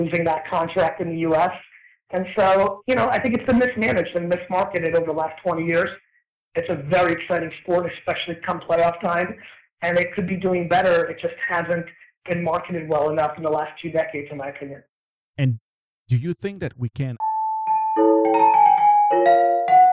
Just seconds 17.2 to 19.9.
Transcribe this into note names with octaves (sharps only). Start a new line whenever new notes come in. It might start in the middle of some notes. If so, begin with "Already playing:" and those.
Already playing: A5
A5
E4 A4 C#5
G5
A#5
A5
G#5
G5
G#5
F4 A#4 C#5
F5
F#5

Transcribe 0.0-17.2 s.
losing that contract in the U.S. And so, you know, I think it's been mismanaged and mismarketed over the last 20 years. It's a very exciting sport, especially come playoff time, and it could be doing better. It just hasn't been marketed well enough in the last two decades, in my opinion. And do you think that we can